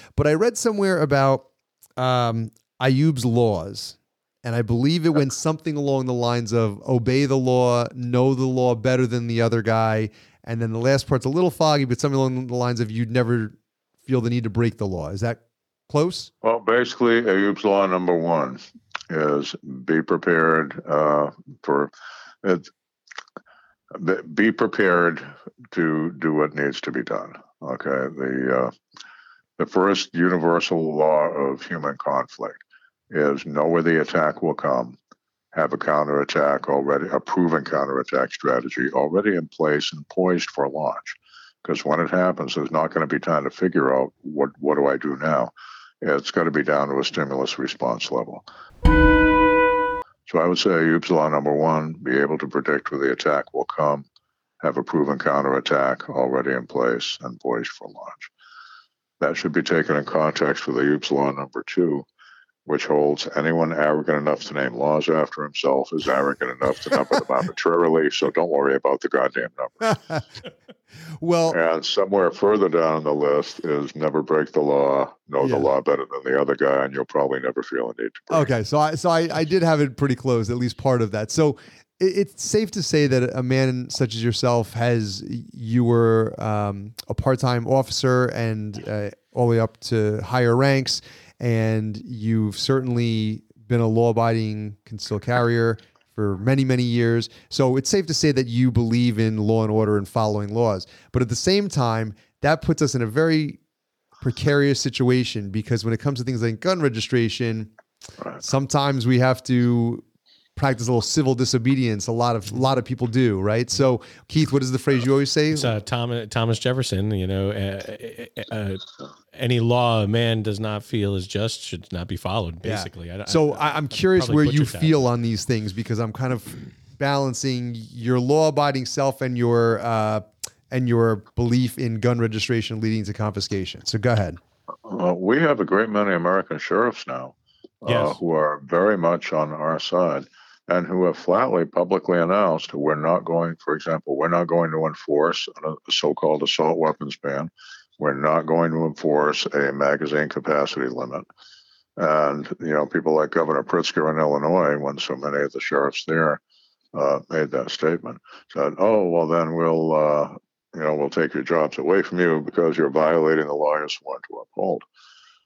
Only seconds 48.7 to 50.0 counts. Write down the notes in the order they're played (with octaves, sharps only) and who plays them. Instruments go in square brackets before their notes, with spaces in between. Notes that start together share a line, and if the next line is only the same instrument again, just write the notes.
[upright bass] D4 [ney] D#4 [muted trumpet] B4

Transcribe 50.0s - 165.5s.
So I would say Ayoob's law number one, be able to predict where the attack will come, have a proven counterattack already in place and poised for launch. That should be taken in context with Ayoob's law number two, which holds anyone arrogant enough to name laws after himself is arrogant enough to number them arbitrarily, so don't worry about the goddamn number. well, And somewhere further down the list is never break the law, know Yeah. the law better than the other guy, and you'll probably never feel a need to break. Okay, so I so I, I did have it pretty close, at least part of that. So it, it's safe to say that a man such as yourself has you were um, a part time officer and uh, all the way up to higher ranks, and you've certainly been a law abiding concealed carrier for many many years. So it's safe to say that you believe in law and order and following laws. But at the same time, that puts us in a very precarious situation because when it comes to things like gun registration, sometimes we have to practice a little civil disobedience. A lot of a lot of people do, right? So, Keith, what is the phrase you always say? It's uh, Thomas Thomas Jefferson. You know, uh, uh, uh, any law a man does not feel is just should not be followed. Yeah. Basically, I, so I, I, I'm curious probably where you that. feel on these things because I'm kind of balancing your law-abiding self and your uh, and your belief in gun registration leading to confiscation. So go ahead. Uh, we have a great many American sheriffs now uh, who are very much on our side and who have flatly publicly announced we're not going, for example, we're not going to enforce a, so called assault weapons ban. We're not going to enforce a magazine capacity limit. And, you know, people like Governor Pritzker in Illinois, when so many of the sheriffs there uh, made that statement, said, oh, well, then we'll, uh, you know, we'll take your jobs away from you because you're violating the law you're sworn to uphold.